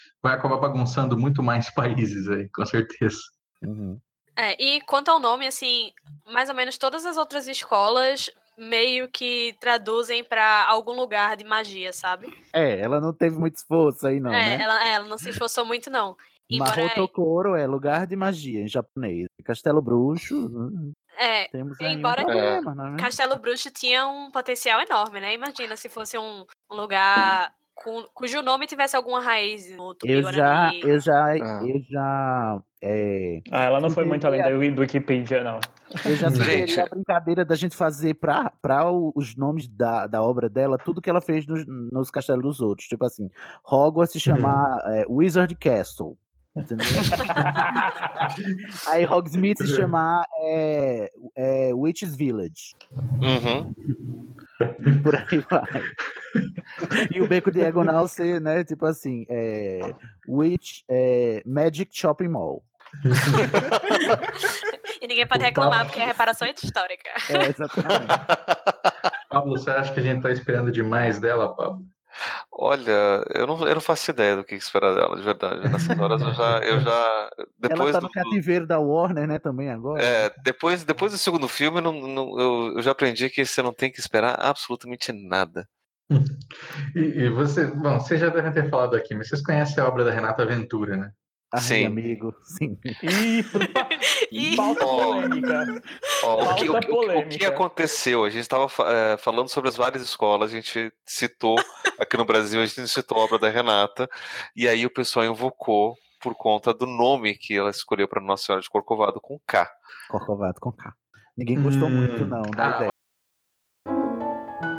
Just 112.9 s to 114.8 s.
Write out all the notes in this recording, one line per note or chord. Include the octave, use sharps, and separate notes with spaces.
C4 C#4 E4
A#3
D5 A5
G#5
E3 F#6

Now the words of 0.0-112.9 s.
vai acabar bagunçando muito mais países aí, com certeza. É, e quanto ao nome, assim, mais ou menos todas as outras escolas meio que traduzem pra algum lugar de magia, sabe? É, ela não teve muito esforço aí, não, é, né? ela, é, ela não se esforçou muito, não. Embora, Mahotokoro é lugar de magia em japonês. Castelo Bruxo. hum, é, Temos aí um embora problema, não é? Castelo Bruxo tinha um potencial enorme, né? Imagina se fosse um, um lugar cu- cujo nome tivesse alguma raiz no Eu já, eu já, Ah. eu já. É, Ah, ela não foi muito além do, do Wikipedia, não. eu já Gente. a brincadeira da gente fazer o- os nomes da, da obra dela, tudo que ela fez nos, nos castelos dos outros. Tipo assim, Hogwarts se chamar é, Wizard Castle. Entendeu? Aí Hogsmeade se chamar é, é Witch's Village. Uhum. Por aí vai. E o beco diagonal ser, né, tipo assim, é, Witch é, Magic Shopping Mall. E ninguém pode reclamar, porque é reparação histórica. É, exatamente. Pablo, você acha que a gente tá esperando demais dela, Pablo? Olha, eu não, eu não faço ideia do que esperar dela, de verdade. Nessas horas eu já. Eu já depois Ela tá do, no cativeiro da Warner, né, também agora. é, depois, depois do segundo filme, eu, não, não- eu, eu já aprendi que você não tem que esperar absolutamente nada. E, e você, bom, vocês já devem ter falado aqui, mas vocês conhecem a obra da Renata Ventura, né? Ai, Sim. amigo, sim. Isso. Falta polêmica. Ó, o, que, o que- o que- o que polêmica. aconteceu? A gente estava falando sobre as várias escolas, a gente citou, aqui no Brasil, a gente citou a obra da Renata, e aí o pessoal invocou por conta do nome que ela escolheu para Nossa Senhora de Corcovado com K. Corcovado com K. Ninguém gostou Hum, muito, não, da ah, ideia.